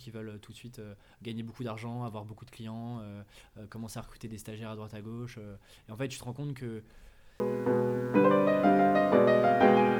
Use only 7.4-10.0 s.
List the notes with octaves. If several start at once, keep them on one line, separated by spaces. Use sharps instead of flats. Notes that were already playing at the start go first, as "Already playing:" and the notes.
Already playing: B2 G#3 B4
B2 G#3
D3 G3 B4
C5
D5
D#5
D3 G3 F5
F5
D#5
B2 G#3 D5
D#5
F5
B2 G#3 G5
G#5